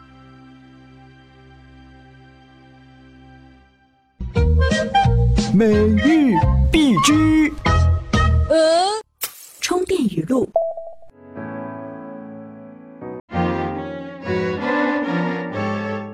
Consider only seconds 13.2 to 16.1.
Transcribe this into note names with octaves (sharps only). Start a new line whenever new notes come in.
F2 D#3 A#3 F4 G4
C#4
F2 G#2 F#4 B4 C#5
B3 C#4 D4 B4 C5
F3 B3 C#4 D4 A#4
G#2 G4 A4 C#5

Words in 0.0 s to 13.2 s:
每日必知，充电语录。